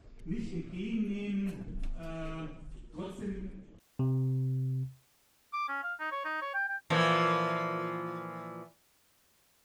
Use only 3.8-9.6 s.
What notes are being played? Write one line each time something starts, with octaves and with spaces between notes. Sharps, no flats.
C3
D6
C#4
F5
D#4
C#5
D#4
C#5
G5
G5
A#2 E3 F3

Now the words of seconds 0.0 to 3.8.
nicht entgegennehmen. Äh, trotzdem